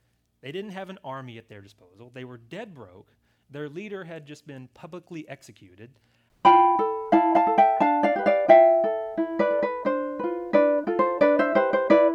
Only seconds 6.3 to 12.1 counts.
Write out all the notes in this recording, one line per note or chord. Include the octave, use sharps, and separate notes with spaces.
F4 G5 B5
A4
E4 F5 A5
F5 A5
A4
E5 G5
D4 F5 A5
D5 F5
G4 B4
D5 F5
F4 E5 G5
A4
E4
B4 D5
A4
B4
D4 C5
F4 B4
D4 B4 D5
F4 A4
C5
D4 B4 D5
C5 E5
G4 B4 C5
C5
E4 B4 D5